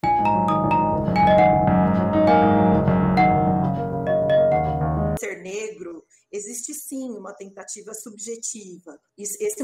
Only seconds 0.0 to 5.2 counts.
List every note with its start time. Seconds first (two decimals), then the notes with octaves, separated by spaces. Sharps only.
0.03 A#1 G#5
0.19 G#2
0.25 A#5
0.34 F#3
0.48 D#3 D#6
0.63 A#1
0.71 A#5
0.79 G#2
0.93 F#1
1.08 F#2
1.16 G#5
1.23 F#1 D#5
1.38 D#3 F#5
1.53 F#1
1.67 F#2
1.83 G#2
1.98 F#3
2.13 D#4
2.27 A#3 G#5
2.42 G#2
2.57 F#3
2.72 F#1
2.88 F#2
3.03 F#1
3.17 D#3 F#5
3.32 F#1
3.47 F#2
3.63 C#3
3.77 A#3
3.92 C#3
4.07 F#4 D#5
4.22 C#3
4.30 D#5
4.37 A#3
4.51 D#2 F#5
4.66 C#3
4.81 D#2
4.97 G#3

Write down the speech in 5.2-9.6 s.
ser negro. Existe sim uma tentativa subjetiva. Esse